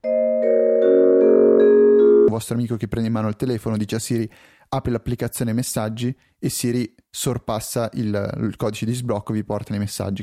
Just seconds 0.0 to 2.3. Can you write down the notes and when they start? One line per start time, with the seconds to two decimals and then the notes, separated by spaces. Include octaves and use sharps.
0.04 A#3 C5 D#5
0.42 F#4 A#4 C#5
0.82 C#4 F#4 A#4
1.21 A#3 G#4
1.60 A#3 G#4
1.99 F4 G#4